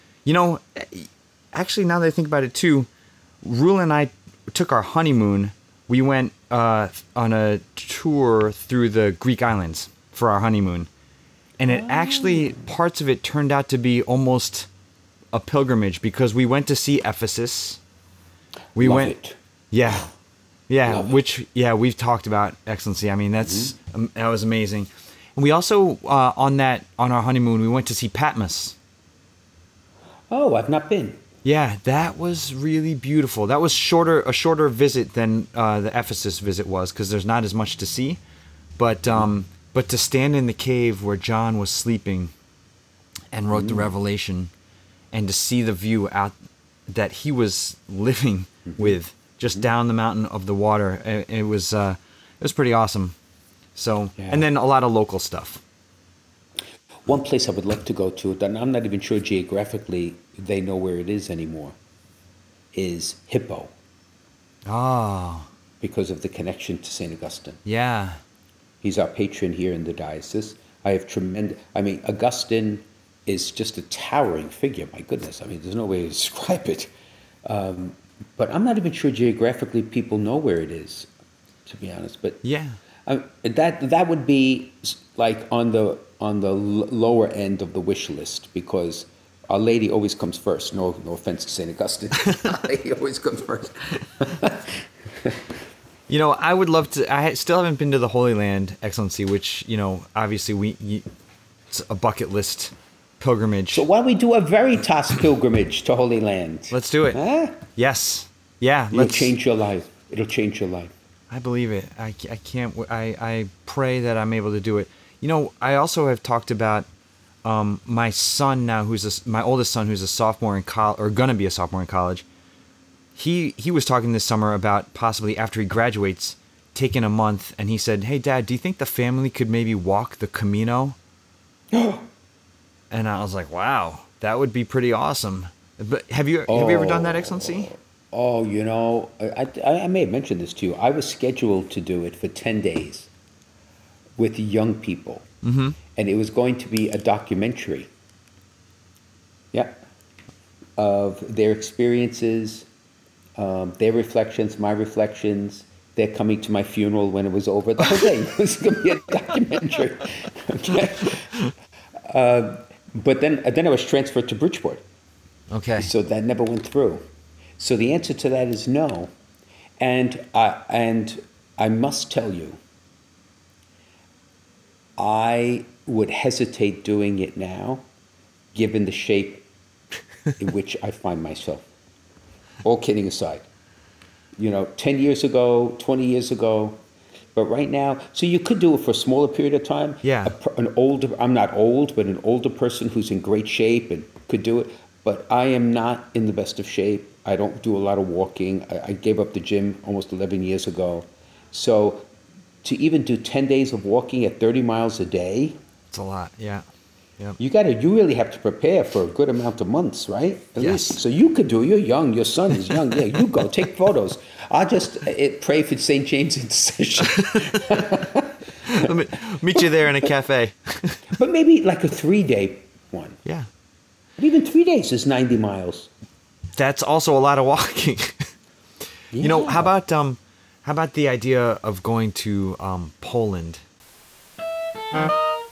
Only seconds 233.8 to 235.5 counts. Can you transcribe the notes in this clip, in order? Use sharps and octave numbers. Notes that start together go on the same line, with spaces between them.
E5
A4
D#3 F3 C4
A#4 D#5